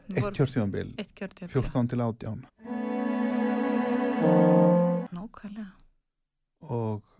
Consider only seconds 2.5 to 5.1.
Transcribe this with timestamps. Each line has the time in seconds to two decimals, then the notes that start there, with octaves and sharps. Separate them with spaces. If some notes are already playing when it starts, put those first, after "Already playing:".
2.62 A3 B3 C#4
4.21 D#3 F3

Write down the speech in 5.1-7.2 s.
Nákvæmlega. og